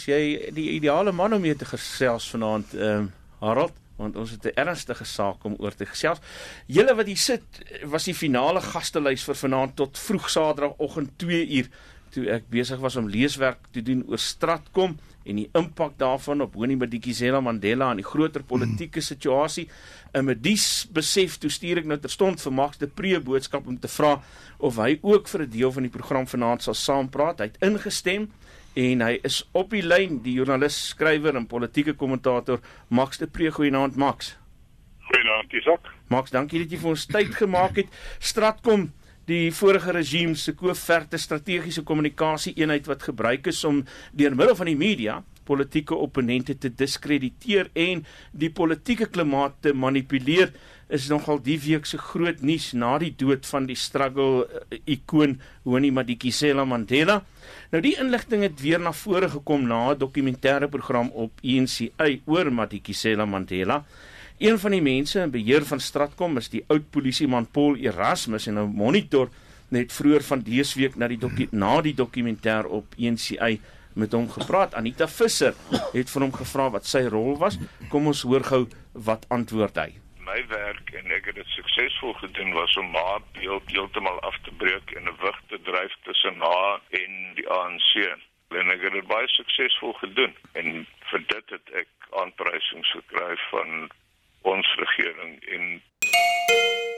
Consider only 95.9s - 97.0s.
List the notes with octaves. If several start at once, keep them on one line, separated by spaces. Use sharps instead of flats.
D#7
F5 C#7 F7
A#4 C7 D#7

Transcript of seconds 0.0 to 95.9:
jy die ideale man om mee te gesels vanaand, ehm um, Harold want ons het 'n ernstige saak om oor te gesels. Julle wat hier sit, was die finale gastelys vir vanaand tot vroeg Saterdagoggend 2 uur toe ek besig was om leeswerk te doen oor Stratkom en die impak daarvan op Winnie Madikizela Mandela en die groter politieke situasie. En met dies besef toe stuur ek nou terstond vir Max de Pre boodskap om te vra of hy ook vir 'n deel van die program vanaand sal saampraat. Hy het ingestem en hy is op die lyn, die joernalis, skrywer en politieke kommentator Max de Pre. Goeienaand Max. Goeienaand Isak. Max, dankie dat jy vir ons tyd gemaak het. Stratkom die vorige regime se koopverte strategiese kommunikasie eenheid wat gebruik is om deur middel van die media politieke opponente te diskrediteer en die politieke klimaat te manipuleer is nogal die week se groot nuus na die dood van die struggle uh, ikoon Winnie Madikizela Mandela. Nou die inligting het weer na vore gekom na 'n dokumentêre program op ENCA oor Madikizela Mandela. Een van die mense in beheer van Stratkom is die oud polisieman Paul Erasmus en 'n monitor net vroeër van dese week na die na die dokumentêr op ENCA met hom gepraat. Anita Visser het vir hom gevra wat sy rol was. Kom ons hoor gou wat antwoord hy. My werk en ek het dit suksesvol gedoen was om maar heeltemal af te breek en 'n wig te dryf tussen haar en die ANC. En ek het dit baie suksesvol gedoen en vir dit het ek aanprysings gekry van ons regering en